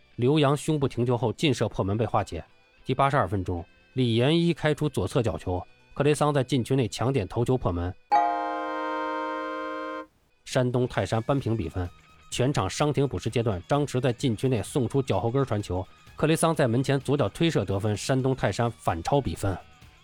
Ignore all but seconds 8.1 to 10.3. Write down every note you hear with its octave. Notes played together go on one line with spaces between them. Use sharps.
D#4 A#4 C5 F5 G#5